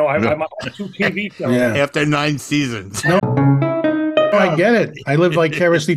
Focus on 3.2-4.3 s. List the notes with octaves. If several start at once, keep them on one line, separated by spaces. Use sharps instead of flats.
B1
C#3
E4
D#4
D#5